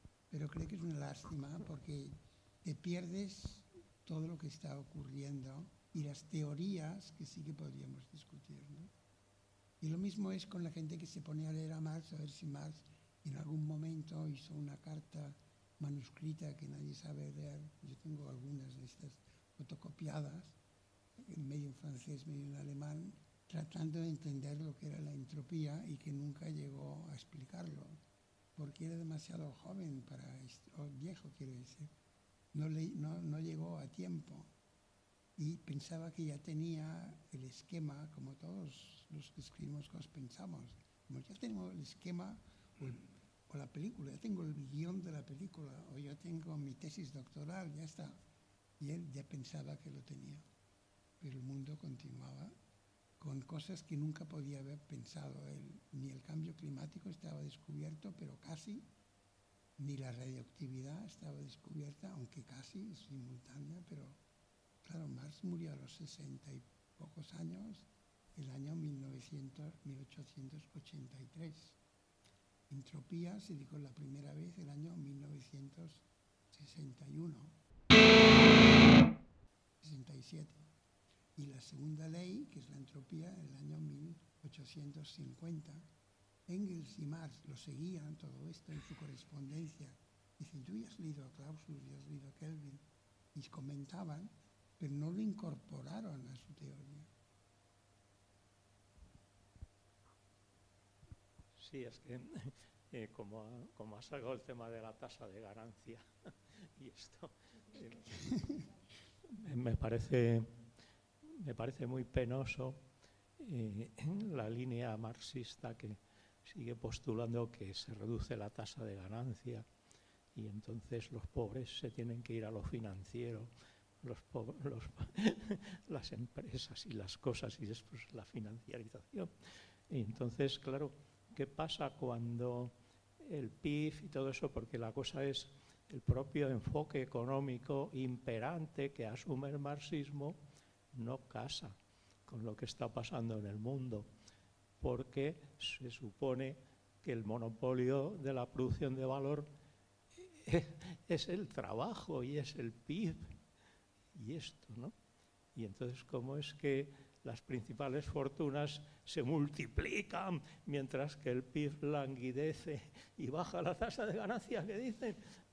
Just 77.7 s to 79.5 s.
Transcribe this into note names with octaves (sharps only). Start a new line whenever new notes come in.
E2 A3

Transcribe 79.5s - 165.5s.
67. Y la segunda ley, que es la entropía, en el año 1850. Engels y Marx lo seguían todo esto en su correspondencia. Dicen, tú ya has leído a Clausius, ya has leído a Kelvin. Y comentaban, pero no lo incorporaron a su teoría. Sí, es que eh, como, ha, sacado el tema de la tasa de ganancia y esto eh, me, parece, me parece muy penoso eh, la línea marxista que sigue postulando que se reduce la tasa de ganancia y entonces los pobres se tienen que ir a lo financiero, los, los las empresas y las cosas y después la financiarización. Entonces, claro, qué pasa cuando el PIB y todo eso, porque la cosa es el propio enfoque económico imperante que asume el marxismo, no casa con lo que está pasando en el mundo, porque se supone que el monopolio de la producción de valor es el trabajo y es el PIB y esto, ¿no? Y entonces, ¿cómo es que las principales fortunas se multiplican mientras que el PIB languidece y baja la tasa de ganancia que dicen?